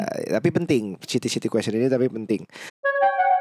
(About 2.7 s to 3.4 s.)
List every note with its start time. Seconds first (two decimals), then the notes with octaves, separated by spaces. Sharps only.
2.85 C#5
3.02 G5
3.18 F#5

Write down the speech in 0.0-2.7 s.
Ya, tapi penting. Citi-citi question ini tapi penting.